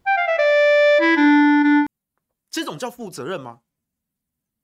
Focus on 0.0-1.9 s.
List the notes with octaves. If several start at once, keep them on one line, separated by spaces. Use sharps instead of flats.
G5
F5
E5
D5
E4
D4
D4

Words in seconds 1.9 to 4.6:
这种叫负责任吗？